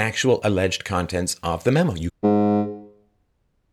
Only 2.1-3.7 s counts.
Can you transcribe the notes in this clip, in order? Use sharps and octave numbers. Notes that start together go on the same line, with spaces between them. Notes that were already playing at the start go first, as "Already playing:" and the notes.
G#2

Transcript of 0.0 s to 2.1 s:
actual alleged contents of the memo? You